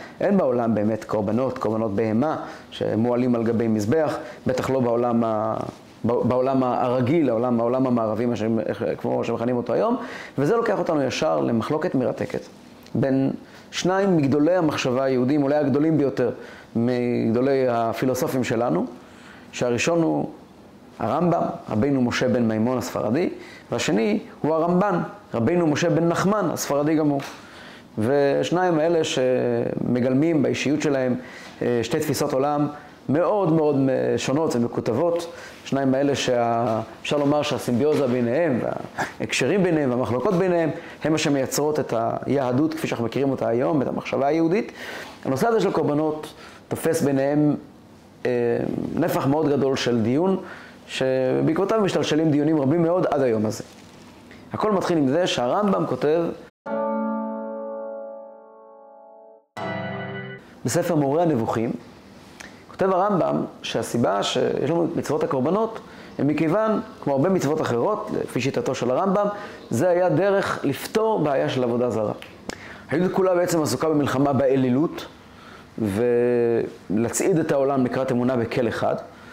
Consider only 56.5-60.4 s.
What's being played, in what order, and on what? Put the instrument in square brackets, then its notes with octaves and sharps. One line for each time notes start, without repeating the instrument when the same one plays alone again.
[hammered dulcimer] A3 C#4 D4
[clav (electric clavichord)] G#2 [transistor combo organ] C3 B4 F#5 [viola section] F3 G3 [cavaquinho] E5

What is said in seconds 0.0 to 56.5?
אין בעולם באמת קורבנות, קורבנות בהמה שמועלים על גבי מזבח, בטח לא בעולם ה... בעולם הרגיל, העולם, העולם המערבי, כמו שמכנים אותו היום, וזה לוקח אותנו ישר למחלוקת מרתקת בין שניים מגדולי המחשבה היהודים, אולי הגדולים ביותר מגדולי הפילוסופים שלנו, שהראשון הוא הרמב"ם, רבינו משה בן מימון הספרדי, והשני הוא הרמב"ן, רבינו משה בן נחמן הספרדי הוא. ושניים האלה שמגלמים באישיות שלהם אה, שתי תפיסות עולם מאוד מאוד שונות ומקוטבות, שניים האלה שאפשר לומר שהסימביוזה ביניהם, וההקשרים ביניהם והמחלוקות ביניהם, הם מה שמייצרות את היהדות כפי שאנחנו מכירים אותה היום, את המחשבה היהודית. הנושא הזה של קורבנות תופס ביניהם אה, נפח מאוד גדול של דיון, שבעקבותיו משתלשלים דיונים רבים מאוד עד היום הזה. הכל מתחיל עם זה שהרמב"ם כותב